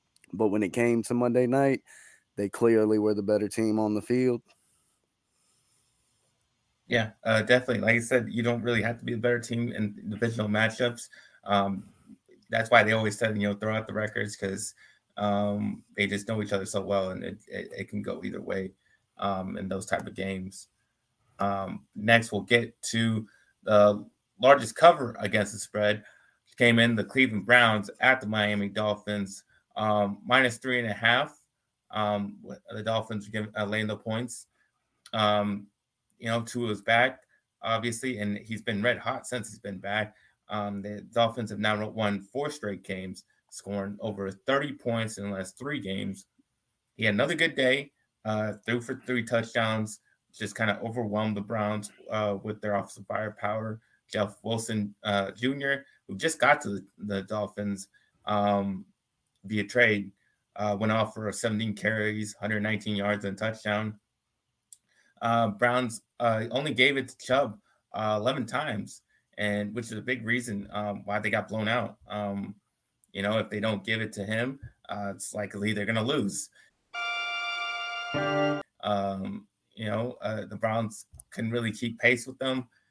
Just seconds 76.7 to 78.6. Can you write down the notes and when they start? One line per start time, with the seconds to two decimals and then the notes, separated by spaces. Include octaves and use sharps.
76.95 F5 D6
78.14 D3 D4 G4 D5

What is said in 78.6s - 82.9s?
Um, you know, uh, the Browns couldn't really keep pace with them,